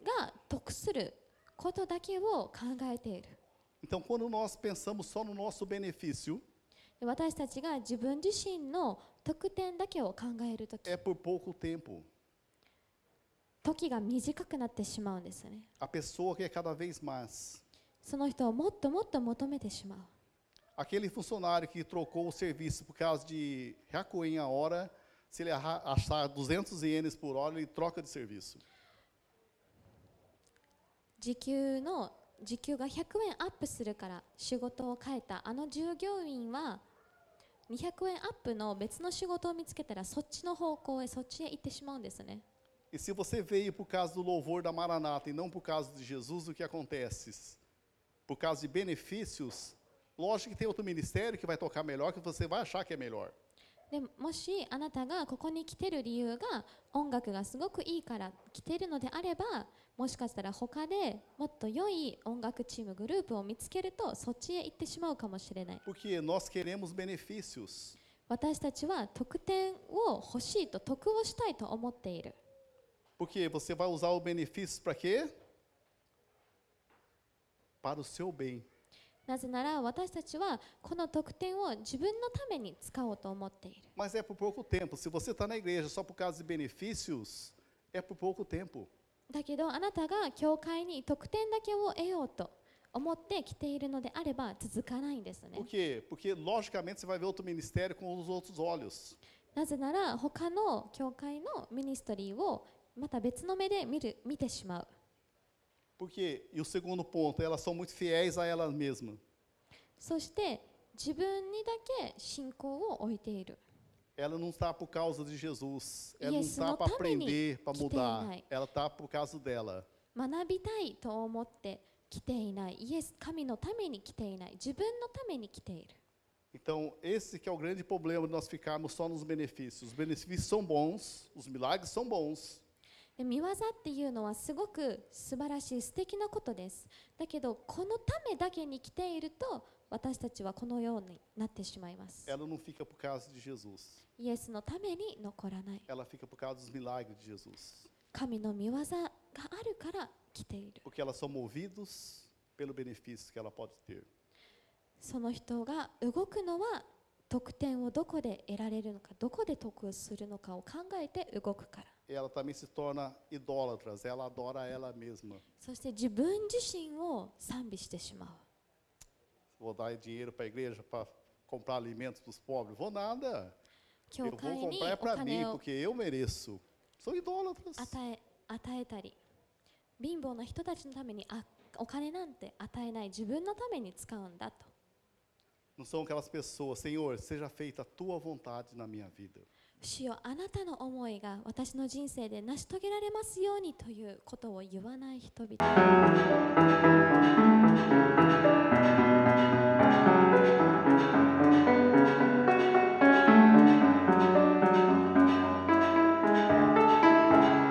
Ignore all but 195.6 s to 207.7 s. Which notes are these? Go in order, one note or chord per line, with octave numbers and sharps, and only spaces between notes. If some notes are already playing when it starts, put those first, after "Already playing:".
Already playing: E2 G#3
F#3
E3
D4
E3
E3
D3
A3
E3
C#3
E3
D4
B2
B2
B2
B2
C#2
F#3
B4
E3
C#3
F#2
D3
B3
C#3
B3
F#4
F#4
C#4
A3
D3
F#2
F#3
D4
F#3
F#2
F#2
F#2
E4
E4
G#3
D2
A4
E4
C#2